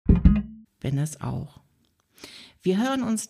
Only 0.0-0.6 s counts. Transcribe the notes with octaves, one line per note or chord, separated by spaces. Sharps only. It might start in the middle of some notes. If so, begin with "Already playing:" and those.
F3
G#3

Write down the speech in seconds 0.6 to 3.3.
bin es auch. Wir hören uns